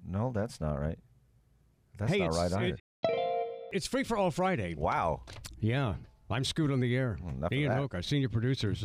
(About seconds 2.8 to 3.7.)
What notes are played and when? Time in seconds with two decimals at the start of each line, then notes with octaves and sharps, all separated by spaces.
3.04 E5
3.09 A#4
3.13 C5
3.18 F5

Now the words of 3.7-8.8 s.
it's free for all Friday. wow. Yeah. I'm Scoot on the air. of Ian. Hoke, our senior producer's